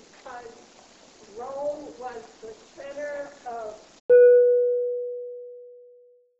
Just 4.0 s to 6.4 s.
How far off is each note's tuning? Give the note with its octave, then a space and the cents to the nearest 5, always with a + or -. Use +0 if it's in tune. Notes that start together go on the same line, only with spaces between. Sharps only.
B4 -15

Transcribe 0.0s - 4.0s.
because Rome was the center of